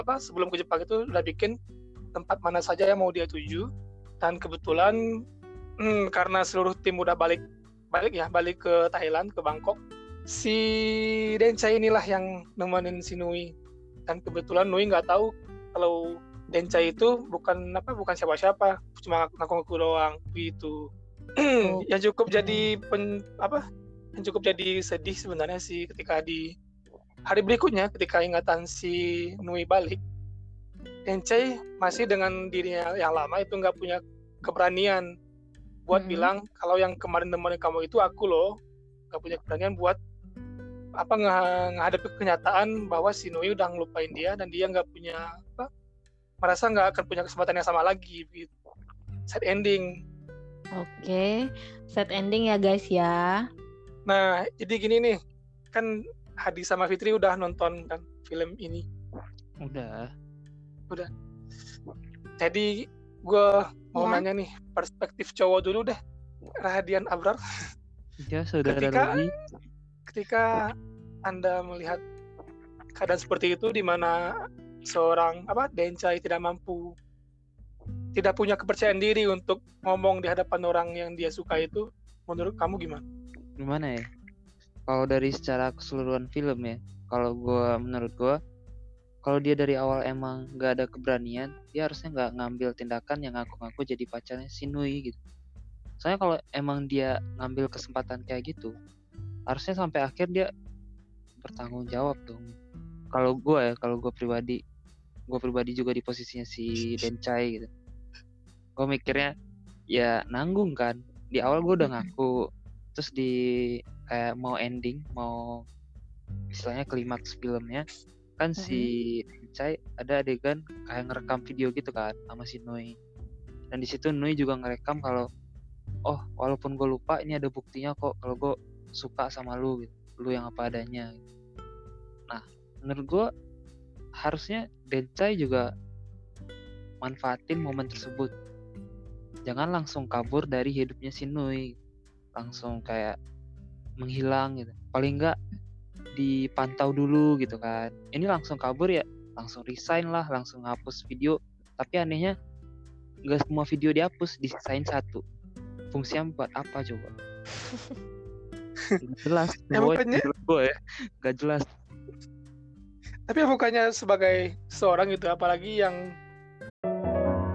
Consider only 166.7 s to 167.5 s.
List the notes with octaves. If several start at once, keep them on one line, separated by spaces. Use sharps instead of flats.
F#3 D5 E5
E2 D5 E5
C#5 D#5
F#2